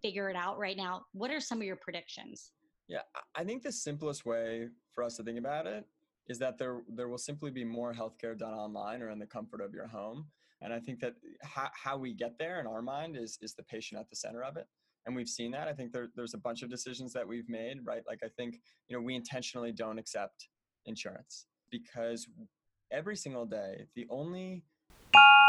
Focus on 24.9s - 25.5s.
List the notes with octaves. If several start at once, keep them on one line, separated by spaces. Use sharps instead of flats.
G#5 C#6 F6 D#7 F7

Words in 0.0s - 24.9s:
figure it out right now. What are some of your predictions? Yeah, I think the simplest way for us to think about it is that there there will simply be more healthcare done online or in the comfort of your home. And I think that how, how we get there in our mind is is the patient at the center of it. And we've seen that. I think there, there's a bunch of decisions that we've made, right? Like I think, you know, we intentionally don't accept insurance because every single day, the only